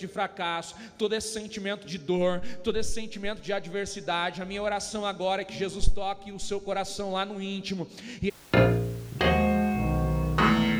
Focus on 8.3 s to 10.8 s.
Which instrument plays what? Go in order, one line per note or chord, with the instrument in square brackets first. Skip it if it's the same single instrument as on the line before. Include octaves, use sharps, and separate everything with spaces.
[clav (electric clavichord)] A#1 F2 F4
[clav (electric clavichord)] D#2 G#4 D#5 [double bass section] F3 G#3 [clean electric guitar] F#4 [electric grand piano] C5
[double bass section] B1 D#3
[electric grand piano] E2 A3 [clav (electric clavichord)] F#3 G#3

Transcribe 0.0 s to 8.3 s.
de fracasso, todo esse sentimento de dor, todo esse sentimento de adversidade. A minha oração agora é que Jesus toque o seu coração lá no íntimo e